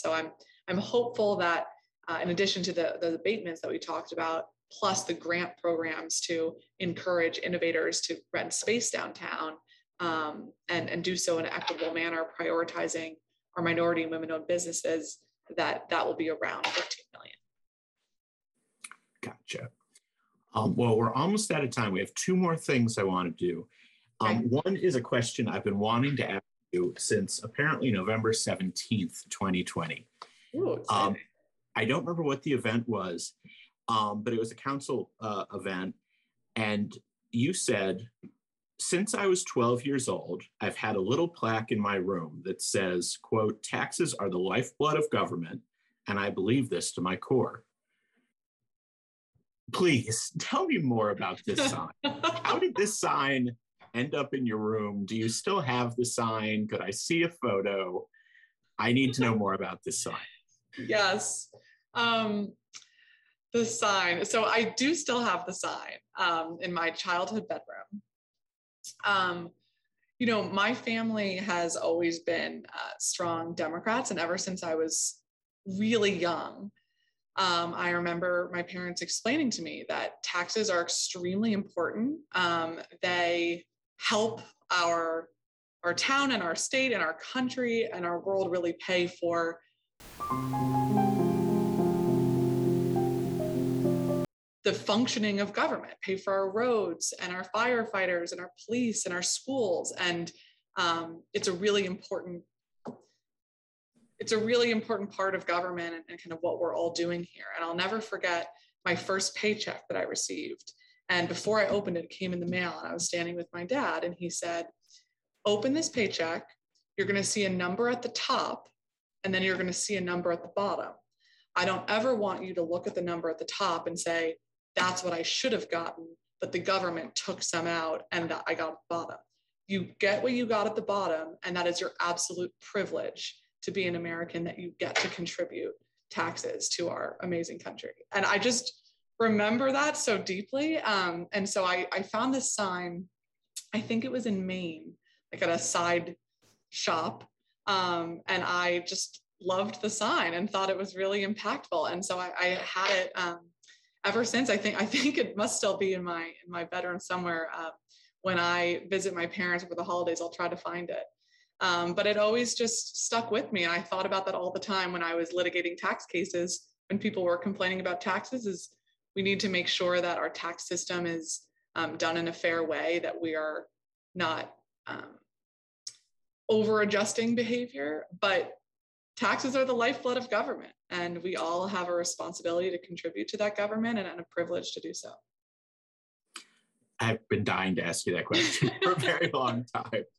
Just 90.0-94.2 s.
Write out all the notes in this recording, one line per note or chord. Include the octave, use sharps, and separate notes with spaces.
D6
C3 C6
G#5
C3
G#5
G#3
G5
F3
G#3
F3
C3
F3
F3
F3 G5
F3
D#5
C3
F3 D5
D5